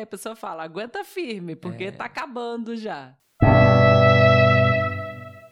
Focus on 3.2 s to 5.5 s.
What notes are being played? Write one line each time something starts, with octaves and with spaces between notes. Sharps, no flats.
G2 B2 E5